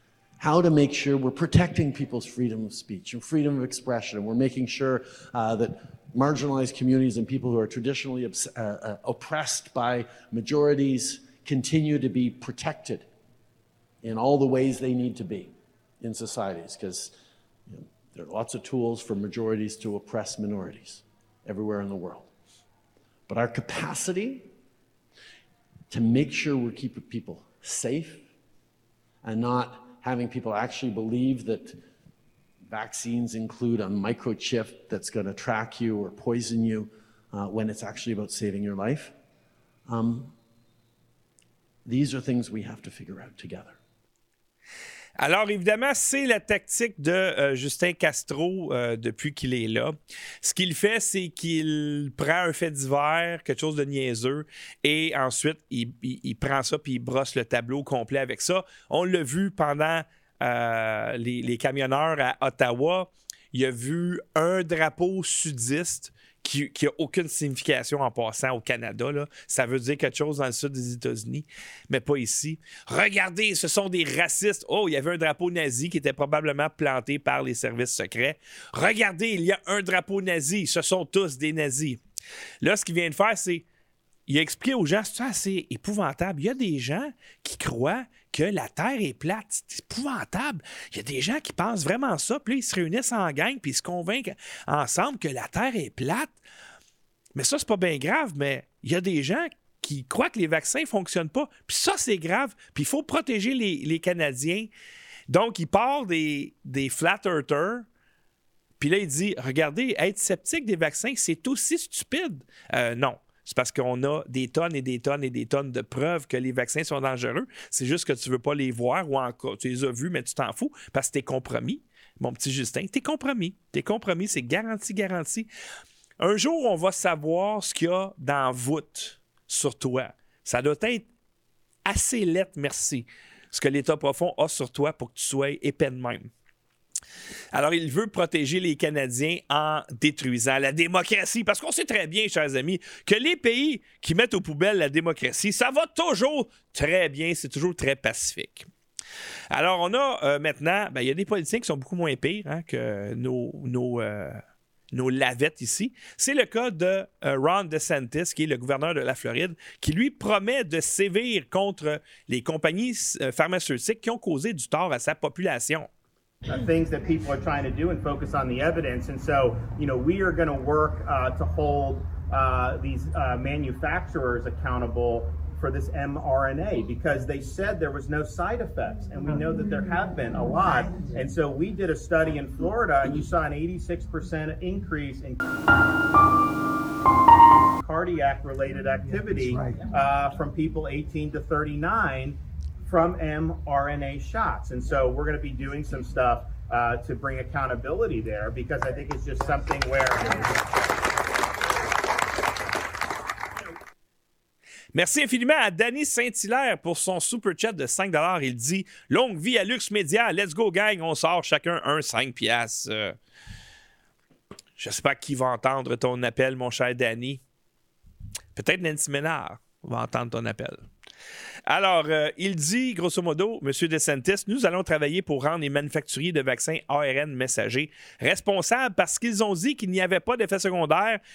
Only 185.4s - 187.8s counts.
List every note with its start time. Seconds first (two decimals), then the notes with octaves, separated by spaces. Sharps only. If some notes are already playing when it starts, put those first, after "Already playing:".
Already playing: F6
185.68 F6
186.14 D6
187.06 C6
187.28 A#5
187.51 C6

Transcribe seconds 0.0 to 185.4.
How to make sure we're protecting people's freedom of speech and freedom of expression, and we're making sure uh, that marginalized communities and people who are traditionally obs- uh, uh, oppressed by majorities continue to be protected in all the ways they need to be in societies, because you know, there are lots of tools for majorities to oppress minorities everywhere in the world. But our capacity to make sure we're keeping people safe and not having people actually believe that vaccines include a microchip that's going to track you or poison you uh, when it's actually about saving your life. Um, these are things we have to figure out together. Alors, évidemment, c'est la tactique de euh, Justin Castro euh, depuis qu'il est là. Ce qu'il fait, c'est qu'il prend un fait divers, quelque chose de niaiseux, et ensuite, il, prend ça puis il brosse le tableau complet avec ça. On l'a vu pendant euh, les, les camionneurs à Ottawa. Il a vu un drapeau sudiste qui n'a aucune signification en passant au Canada. Là. Ça veut dire quelque chose dans le sud des États-Unis, mais pas ici. Regardez, ce sont des racistes. Oh, il y avait un drapeau nazi qui était probablement planté par les services secrets. Regardez, il y a un drapeau nazi. Ce sont tous des nazis. Là, ce qu'il vient de faire, c'est il a expliqué aux gens, c'est assez épouvantable. Il y a des gens qui croient que la Terre est plate. C'est épouvantable. Il y a des gens qui pensent vraiment ça. Puis là, ils se réunissent en gang, puis ils se convainquent ensemble que la Terre est plate. Mais ça, c'est pas bien grave, mais il y a des gens qui croient que les vaccins ne fonctionnent pas. Puis ça, c'est grave. Puis il faut protéger les, Canadiens. Donc, il part des, des flat earthers. Puis là, il dit Regardez, être sceptique des vaccins, c'est aussi stupide. Euh, non. C'est parce qu'on a des tonnes et des tonnes et des tonnes de preuves que les vaccins sont dangereux. C'est juste que tu ne veux pas les voir ou encore tu les as vus, mais tu t'en fous parce que tu es compromis. Mon petit Justin, tu es compromis. Tu es compromis, c'est garanti, garanti. Un jour, on va savoir ce qu'il y a dans voûte sur toi. Ça doit être assez lettre, merci, ce que l'État profond a sur toi pour que tu sois épais de même. Alors, il veut protéger les Canadiens en détruisant la démocratie. Parce qu'on sait très bien, chers amis, que les pays qui mettent aux poubelles la démocratie, ça va toujours très bien, c'est toujours très pacifique. Alors, on a euh, maintenant, ben, il y a des politiciens qui sont beaucoup moins pires hein, que nos, euh, nos lavettes ici. C'est le cas de euh, Ron DeSantis, qui est le gouverneur de la Floride, qui lui promet de sévir contre les compagnies pharmaceutiques qui ont causé du tort à sa population. Uh, things that people are trying to do and focus on the evidence. And so, you know, we are going to work uh, to hold uh, these uh, manufacturers accountable for this mRNA because they said there was no side effects, and we know that there have been a lot. And so we did a study in Florida, and you saw an 86% increase in